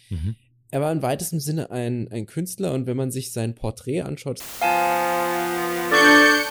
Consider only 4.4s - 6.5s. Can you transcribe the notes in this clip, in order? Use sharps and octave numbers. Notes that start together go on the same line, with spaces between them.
F3 B3 F5 G#5 A5
D4 A4 D5 C#6 G6 C#7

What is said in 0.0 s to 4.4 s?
Mhm er war in weitestem Sinne ein, ein Künstler und wenn man sich sein Porträt anschaut,